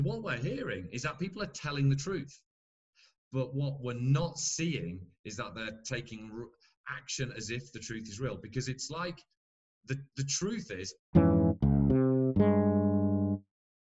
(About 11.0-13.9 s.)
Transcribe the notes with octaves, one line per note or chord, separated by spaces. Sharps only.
F2 G#2 E3 C#4
C#2
C3
G2 G#3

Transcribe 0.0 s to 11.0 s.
what we're hearing is that people are telling the truth. But what we're not seeing is that they're taking action as if the truth is real because it's like the, the truth is